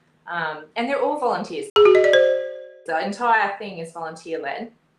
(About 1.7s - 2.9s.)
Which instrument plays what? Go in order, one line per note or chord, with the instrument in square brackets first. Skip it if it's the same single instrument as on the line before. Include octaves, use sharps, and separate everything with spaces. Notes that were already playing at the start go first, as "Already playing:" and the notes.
[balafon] G#4
F#4
D#5
D5
C5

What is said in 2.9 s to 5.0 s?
The entire thing is volunteer led,